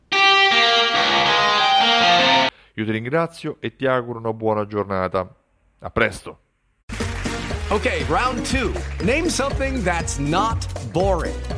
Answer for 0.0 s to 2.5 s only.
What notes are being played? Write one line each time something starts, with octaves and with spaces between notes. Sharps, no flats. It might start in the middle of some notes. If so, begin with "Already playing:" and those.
G4
A#3
C#2
G#3
G5
A#3
F3
C3